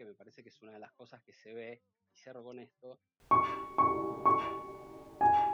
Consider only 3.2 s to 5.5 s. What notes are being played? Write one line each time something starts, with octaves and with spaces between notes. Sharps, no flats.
C#6
C#6
C#6
G#5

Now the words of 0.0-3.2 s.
Que me parece que es una de las cosas que se ve, y cierro con esto,